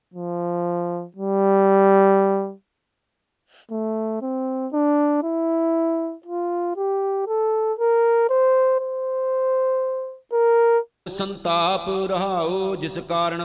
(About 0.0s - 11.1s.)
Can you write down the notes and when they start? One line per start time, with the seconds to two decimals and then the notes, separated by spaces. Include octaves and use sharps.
0.14 F3
1.16 G3
3.71 A3
4.22 C4
4.73 D4
5.23 E4
6.26 F4
6.76 G4
7.27 A4
7.79 A#4
8.29 C5
8.80 C5
10.33 A#4